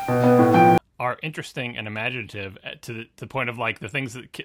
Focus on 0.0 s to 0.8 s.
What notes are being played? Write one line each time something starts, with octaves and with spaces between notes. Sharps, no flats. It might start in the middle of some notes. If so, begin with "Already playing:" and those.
Already playing: G5
B2
B3
A2
F3 G5